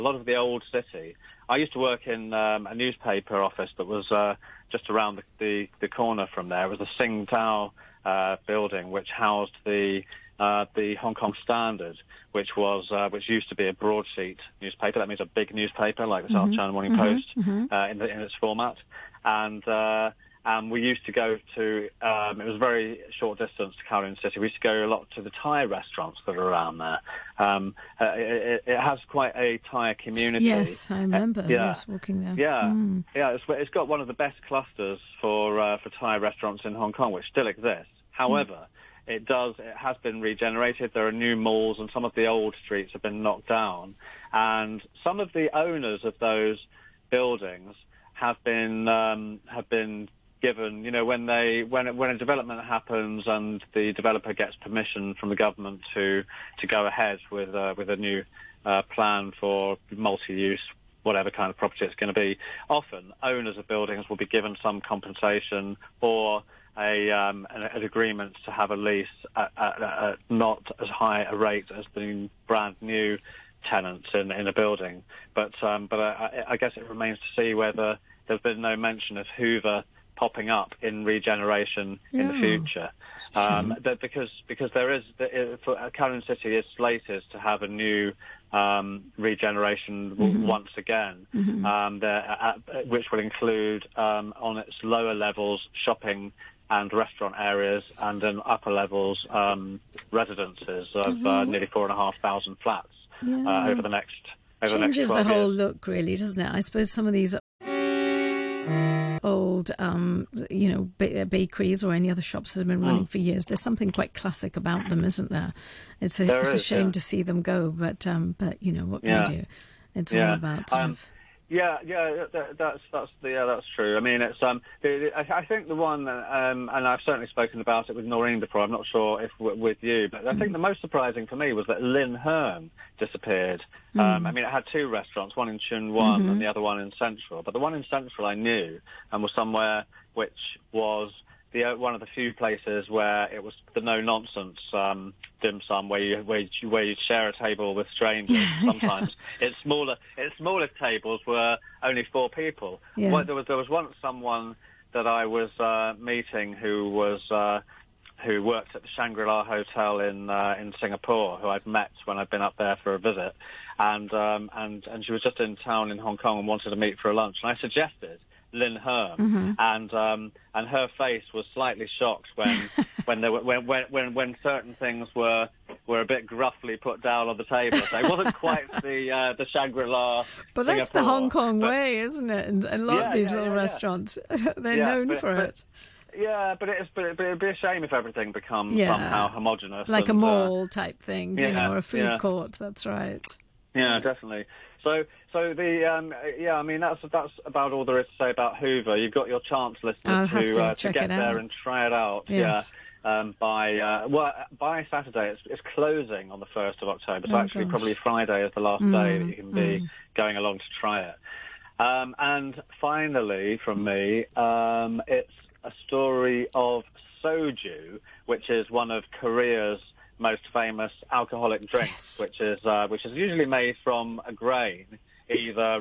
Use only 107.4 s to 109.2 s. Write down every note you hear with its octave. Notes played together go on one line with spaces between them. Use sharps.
C#4 F#4 G4
D#3 E4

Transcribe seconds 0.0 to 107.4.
A lot of the old city. I used to work in um, a newspaper office that was uh, just around the, the, the corner from there. It was the Sing Tao uh, building, which housed the uh, the Hong Kong Standard, which was uh, which used to be a broadsheet newspaper. That means a big newspaper like the mm-hmm, South China Morning mm-hmm, Post mm-hmm. Uh, in, the, in its format, and uh, Um, we used to go to, um, it was a very short distance to Kowloon City. We used to go a lot to the Thai restaurants that are around there. Um, uh, it, it, has quite a Thai community. Yes, I remember. Uh, yeah. Yes, walking there. Yeah, mm. yeah. It's, it's got one of the best clusters for uh, for Thai restaurants in Hong Kong, which still exists. However, mm it does, it has been regenerated. There are new malls and some of the old streets have been knocked down. And some of the owners of those buildings have been, um, have been given, you know, when they, when, when a development happens and the developer gets permission from the government to, to go ahead with, uh, with a new, uh, plan for multi-use, whatever kind of property it's going to be. Often owners of buildings will be given some compensation or a, um, an, an, agreement to have a lease at, at, at, not as high a rate as the brand new tenants in, in a building. But um, but I, I, guess it remains to see whether there's been no mention of Hoover popping up in regeneration yeah. in the future. Um, that because because there is for Kowloon City is slated to have a new um, regeneration mm-hmm. once again, mm-hmm. um, there, uh, which will include um, on its lower levels shopping and restaurant areas, and then upper levels residences of mm-hmm. uh, nearly four and a half thousand flats yeah. uh, over the next changes the, whole years. look, really, doesn't it? I suppose some of these